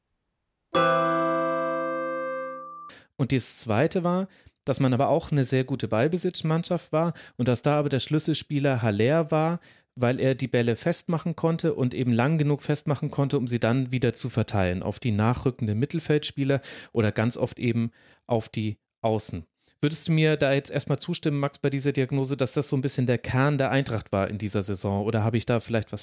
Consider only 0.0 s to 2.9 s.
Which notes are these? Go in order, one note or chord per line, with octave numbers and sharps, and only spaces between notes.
E3 C4 E4 B4 C5 D6